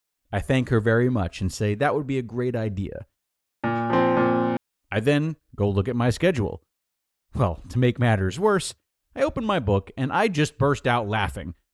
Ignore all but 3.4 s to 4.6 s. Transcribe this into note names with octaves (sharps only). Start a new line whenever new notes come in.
A#2
F3 C4
A#2